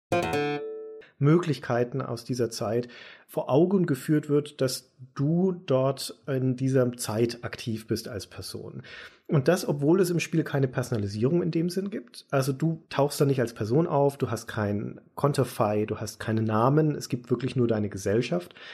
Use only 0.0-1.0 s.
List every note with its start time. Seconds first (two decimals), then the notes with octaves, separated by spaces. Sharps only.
0.12 F3
0.23 E2
0.33 D3